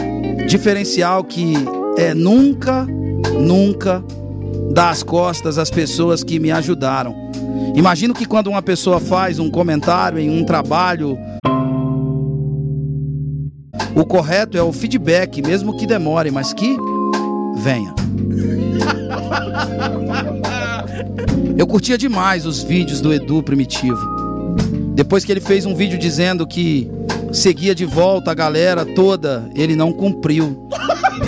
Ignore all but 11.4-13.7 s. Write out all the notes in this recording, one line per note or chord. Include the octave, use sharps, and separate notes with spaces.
D2 C3 E5 C6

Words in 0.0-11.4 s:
diferencial que é nunca, nunca dar as costas às pessoas que me ajudaram. Imagino que quando uma pessoa faz um comentário em um trabalho,